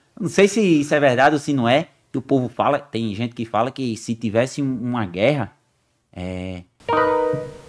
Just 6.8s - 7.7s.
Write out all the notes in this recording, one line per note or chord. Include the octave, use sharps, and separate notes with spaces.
D#4 A#4 B4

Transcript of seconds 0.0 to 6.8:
Não sei se isso é verdade ou se não é, que o povo fala, tem gente que fala que se tivesse um- uma guerra, é,